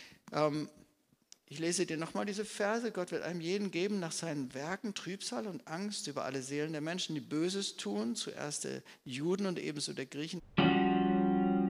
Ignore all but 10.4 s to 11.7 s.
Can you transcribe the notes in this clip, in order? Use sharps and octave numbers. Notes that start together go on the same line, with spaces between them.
F3 G3 C#4 F#4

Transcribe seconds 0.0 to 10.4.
ähm, ich lese dir nochmal diese Verse. Gott wird einem jeden geben nach seinen Werken Trübsal und Angst über alle Seelen der Menschen, die Böses tun, zuerst der Juden und ebenso der Griechen.